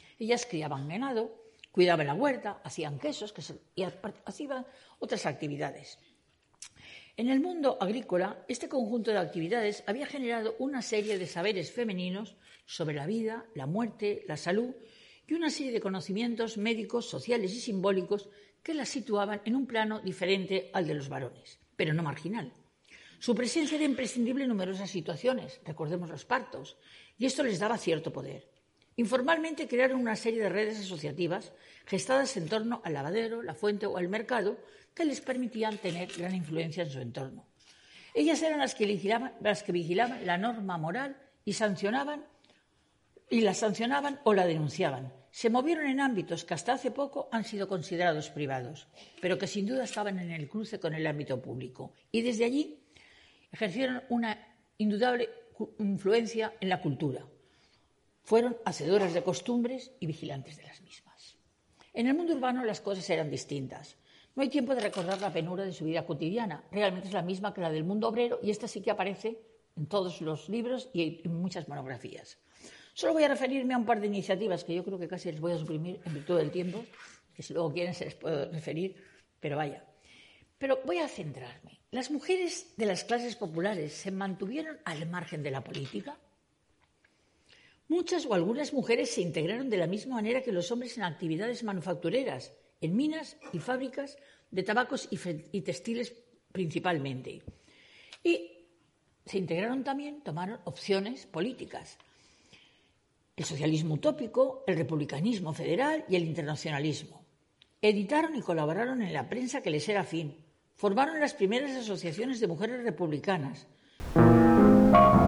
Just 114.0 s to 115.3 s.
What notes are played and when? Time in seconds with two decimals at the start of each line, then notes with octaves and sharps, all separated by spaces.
114.16 A#2 E3
114.57 G#3 C4
114.92 C2 D#5 F5 C#6
115.12 C2 F2 A3